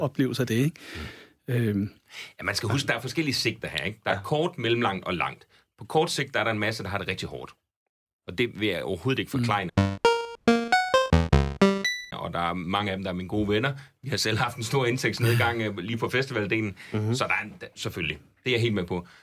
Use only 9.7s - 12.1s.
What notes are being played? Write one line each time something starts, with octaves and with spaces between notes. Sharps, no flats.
G2
A#4
A#3
F#5
C5
E2
C#2
G3
B6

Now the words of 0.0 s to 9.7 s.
oplevelse af det. Ikke? Mm. Øhm. Ja, man skal huske, der er forskellige sigter her. Ikke? Der er kort, mellemlangt og langt. På kort sigt der er der en masse, der har det rigtig hårdt. Og det vil jeg overhovedet ikke forklare, mm.